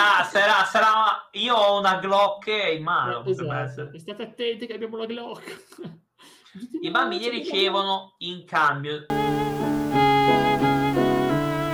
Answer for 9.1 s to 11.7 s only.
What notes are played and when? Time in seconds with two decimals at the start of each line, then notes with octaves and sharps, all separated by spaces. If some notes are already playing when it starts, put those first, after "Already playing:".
Already playing: D3 A3 D4 G#4
9.26 D3
9.60 A3 D4
9.93 C#3 G#4
10.27 G#3 B3 E4
10.61 C#3 G#4
10.95 G#3 B3 E4 F#4
11.30 D3 E4